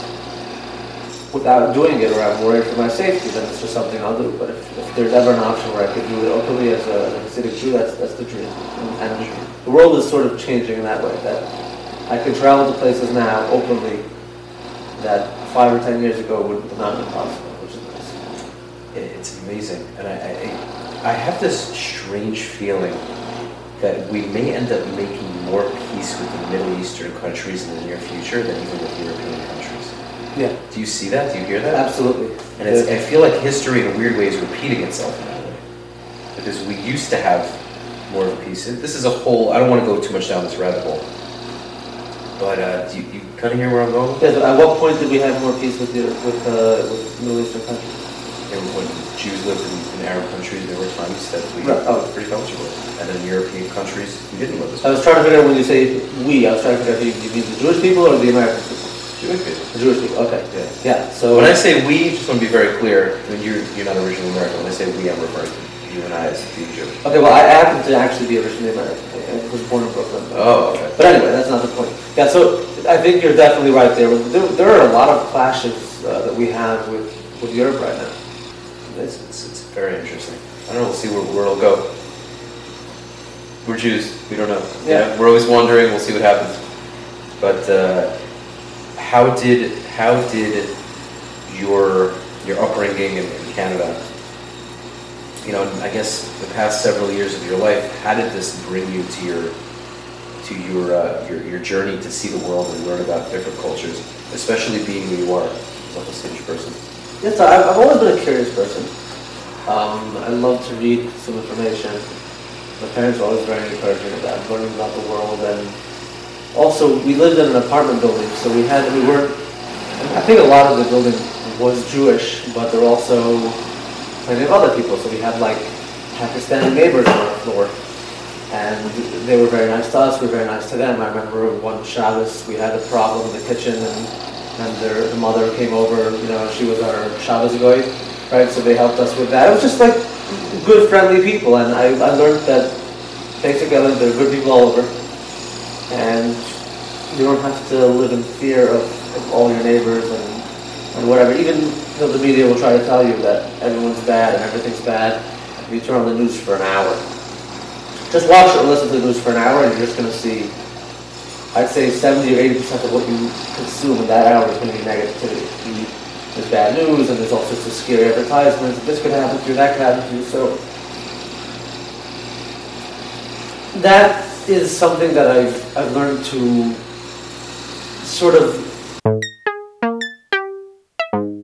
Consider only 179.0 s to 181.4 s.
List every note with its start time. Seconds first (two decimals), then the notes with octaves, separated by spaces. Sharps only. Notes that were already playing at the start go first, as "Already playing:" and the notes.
179.05 A2
179.22 A#6
179.47 G#4
179.83 A#3
180.01 A6
180.32 G4
180.99 E5
181.13 G#2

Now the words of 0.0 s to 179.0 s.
without doing it, or I'm worried for my safety, then it's just something I'll do. But if, if there's ever an option where I could do it openly as a, as Hasidic Jew, that's that's the dream. And the world is sort of changing in that way. That I can travel to places now openly that five or ten years ago would not have been possible, which is nice. It- It's amazing, and I, I, I have this strange feeling that we may end up making more peace with the Middle Eastern countries in the near future than even with European countries. Yeah, Do you see that? Do you hear that? absolutely. And it's, I feel like history in a weird ways repeating itself in that way. Because we used to have more of a peace. This is a whole, I don't want to go too much down this rabbit hole. But uh, do you, you kind of hear where I'm going? Yes, but at what point did we have more peace with the, with, uh, with Middle Eastern countries? You know, when Jews lived in, in Arab countries, there were times that we Right, oh. were pretty comfortable. And in European countries, we didn't live as I was trying to figure out when you say we, I was trying to figure out if you mean the Jewish people or the American people? Jewish people. The Jewish people, okay. Yeah. Yeah, So when I say we, just want to be very clear, when you're, you're not originally American. When I say we, I'm referring to you and I as being Jewish. okay, well, I happen to actually be originally American. I was born in Brooklyn. Oh, okay. But anyway, that's not the point. Yeah, so I think you're definitely right there. There, there are a lot of clashes uh, that we have with, with Europe right now. It's, it's, it's very interesting. I don't know. We'll see where, where it'll go. We're Jews. We don't know. You Yeah. know, We're always wondering. We'll see what happens. But uh, how did how did your your upbringing in, in Canada? You know, I guess the past several years of your life. How did this bring you to your to your uh, your your journey to see the world and learn about different cultures, especially being who you are, Hasidic person? Yes, I've, I've always been a curious person. Um, I love to read some information. My parents were always very encouraging of that, learning about the world. And also, we lived in an apartment building, so we had, we were, I think a lot of the building was Jewish, but there were also plenty of other people. So we had like Pakistani neighbors on our floor. And they were very nice to us, we were very nice to them. I remember one Shabbos, we had a problem in the kitchen and, and their the mother came over, you know, she was our Shabbos goy, right? So they helped us with that. It was just like good, friendly people. And I, I learned that basically I learned there are good people all over. And you don't have to live in fear of, of all your neighbors and, and whatever. Even though the media will try to tell you that everyone's bad and everything's bad, if you turn on the news for an hour, just watch it or listen to the news for an hour and you're just going to see, I'd say 70 or 80% of what you consume in that hour is going to be negativity. There's bad news and there's all sorts of scary advertisements. This could happen to you, that could happen to you. So that is something that I've, I've learned to sort of